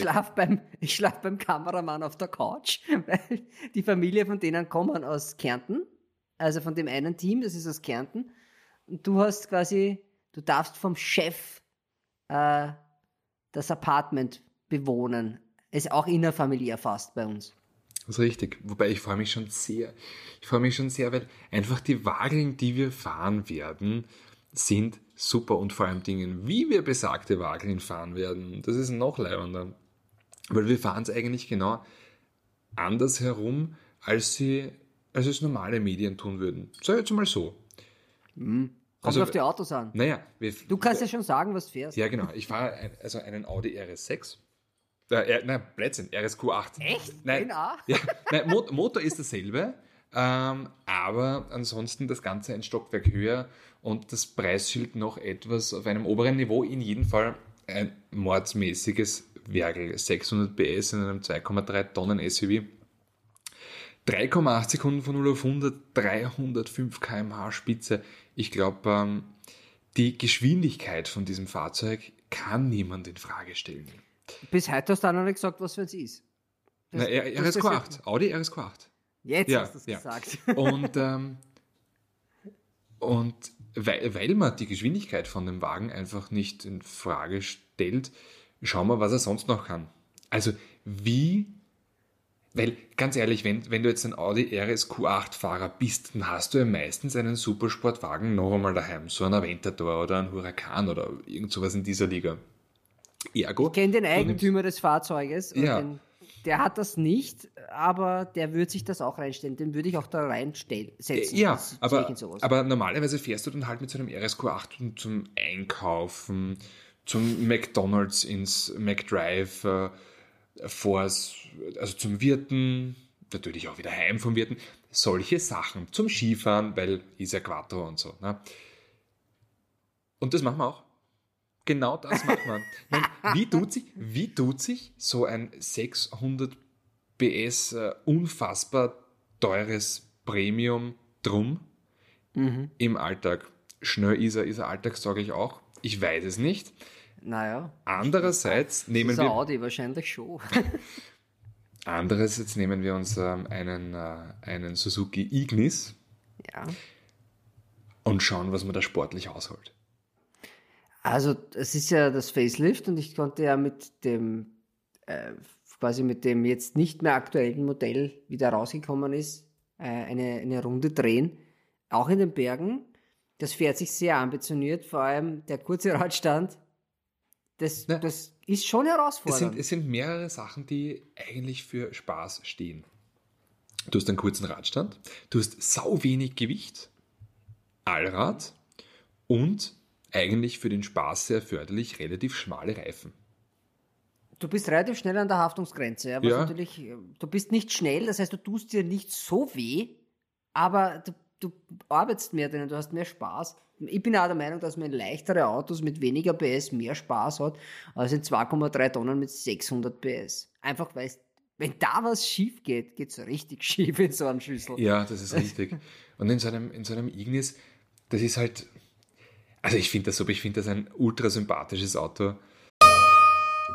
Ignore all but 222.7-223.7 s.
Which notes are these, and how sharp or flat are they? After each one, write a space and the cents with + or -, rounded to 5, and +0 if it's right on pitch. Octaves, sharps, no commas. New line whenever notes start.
D#5 -15